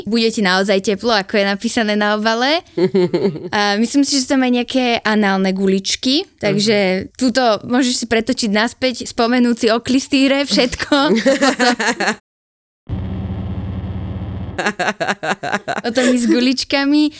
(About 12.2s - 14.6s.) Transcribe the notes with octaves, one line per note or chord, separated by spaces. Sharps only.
A#1 E2 G2 F#3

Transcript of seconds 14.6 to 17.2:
Potom s guličkami,